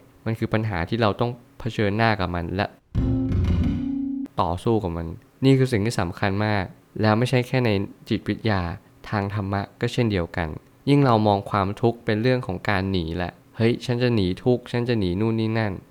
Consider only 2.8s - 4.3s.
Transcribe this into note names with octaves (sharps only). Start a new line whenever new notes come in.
A#2 C4
C#2 F#2
E2 F#3
B3 C#4